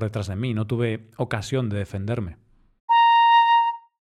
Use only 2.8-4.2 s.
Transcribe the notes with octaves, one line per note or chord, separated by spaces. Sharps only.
A#5